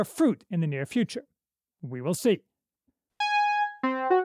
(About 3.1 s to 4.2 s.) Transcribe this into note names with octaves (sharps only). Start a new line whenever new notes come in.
G#5
C4
F#4